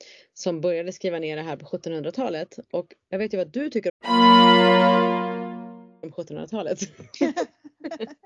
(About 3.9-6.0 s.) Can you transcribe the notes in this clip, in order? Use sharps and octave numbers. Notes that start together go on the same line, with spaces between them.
F#3 A#3 F4 B5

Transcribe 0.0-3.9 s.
som började skriva ner det här på 1700-talet och jag vet ju vad du tycker